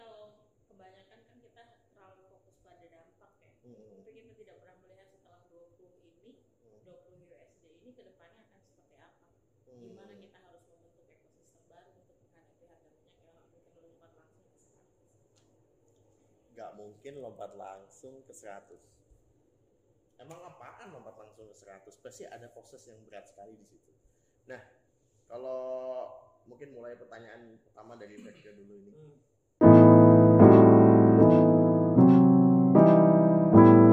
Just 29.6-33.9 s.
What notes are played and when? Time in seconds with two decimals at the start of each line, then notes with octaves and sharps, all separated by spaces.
29.61 A2 E3 B3 D#4
30.39 A2 G3 C4 D#4 F#4
31.18 E3 B3 D#4 A4
31.96 C3 F#3 C4
32.75 E3 G3 D#4 G4
33.53 A2 G3 B3 E4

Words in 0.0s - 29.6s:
kalau kebanyakan kan kita terlalu fokus pada dampak ya. Hmm. tapi kita tidak pernah melihat setelah 20 ini Hmm. 20 USD ini ke depannya akan seperti apa Hmm. Gimana kita harus membentuk ekosistem baru untuk menghadapi harga minyak yang mungkin lompat langsung ke 100 nggak mungkin lompat langsung ke 100 emang apaan lompat langsung ke 100 pasti ada proses yang berat sekali di situ. Nah kalau mungkin mulai pertanyaan pertama dari Vega dulu ini. Hmm.